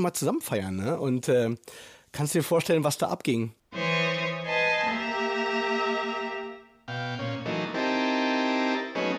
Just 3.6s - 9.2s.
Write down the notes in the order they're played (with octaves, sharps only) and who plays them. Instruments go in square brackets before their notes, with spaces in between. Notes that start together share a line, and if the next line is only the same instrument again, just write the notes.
[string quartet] E3 C5 C#5 D#6
B4 D#5 G#5 A5 C6
A#3 G4 E5 A#5
[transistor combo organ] B2 F5 G5
A#2 C#4
E3 F#3 A3 A#3 D#4
C4 D#4 E4 G4 A#4 A5
F#3 A3 B3 C#4 D#4 G#4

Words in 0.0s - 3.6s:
immer zusammen feiern, ne? Und äh, kannst dir vorstellen, was da abging.